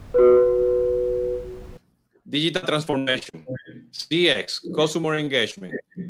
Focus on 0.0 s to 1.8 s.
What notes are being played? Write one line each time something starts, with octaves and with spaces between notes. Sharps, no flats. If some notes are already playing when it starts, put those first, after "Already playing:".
F#4 B4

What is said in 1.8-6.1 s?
digital transformation, CX, customer engagement,